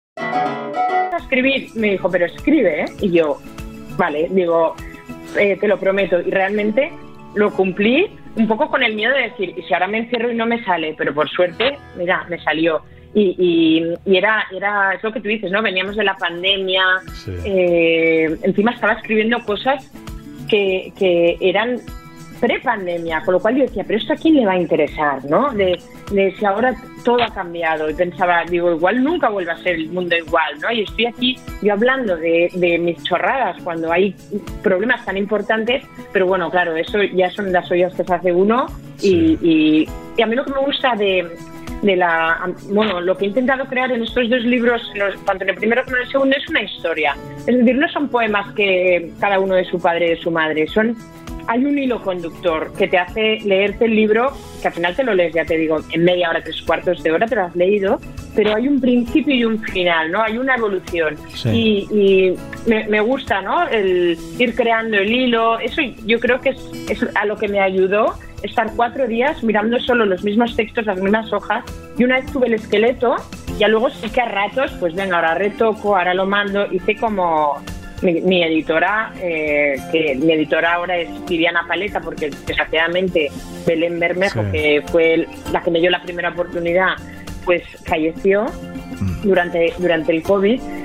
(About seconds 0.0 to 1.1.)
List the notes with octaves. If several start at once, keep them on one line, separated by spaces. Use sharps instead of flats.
A2 E3 F#3 A#3 F#4 E5
E3 A3 C#4 G#4 D5 F#5
D3 A#3 E4 G#4 C5
E4 A#4 B4 F#5
G#3 F#4 A#4 E5 F#5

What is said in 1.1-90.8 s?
a escribir. Me dijo, pero escribe, ¿eh? Y yo, vale, digo, eh, te lo prometo. Y realmente lo cumplí un poco con el miedo de decir, y si ahora me encierro y no me sale, pero por suerte, mira, me salió. Y, y, era, era, es lo que tú dices, ¿no? Veníamos de la pandemia, eh, encima estaba escribiendo cosas que, que eran pre-pandemia, con lo cual yo decía, pero esto a quién le va a interesar, ¿no? De, de, si ahora todo ha cambiado y pensaba, digo, igual nunca vuelve a ser el mundo igual, ¿no? Y estoy aquí yo hablando de, de mis chorradas cuando hay problemas tan importantes, pero bueno, claro, eso ya son las ollas que se hace uno y, y, y a mí lo que me gusta de, de la bueno lo que he intentado crear en estos dos libros tanto en el primero como en el segundo es una historia es decir no son poemas que cada uno de su padre y de su madre son hay un hilo conductor que te hace leerte el libro, que al final te lo lees, ya te digo, en media hora, tres cuartos de hora te lo has leído, pero hay un principio y un final, ¿no? Hay una evolución. Y, me, gusta, ¿no? El ir creando el hilo. Eso yo creo que es, a lo que me ayudó estar cuatro días mirando solo los mismos textos, las mismas hojas, y una vez tuve el esqueleto, ya luego sí que a ratos, pues venga, ahora retoco, ahora lo mando, hice como mi, editora, eh, que mi editora ahora es Viviana Paleta, porque desgraciadamente Belén Bermejo, que fue la que me dio la primera oportunidad, pues falleció mm. durante, durante el COVID,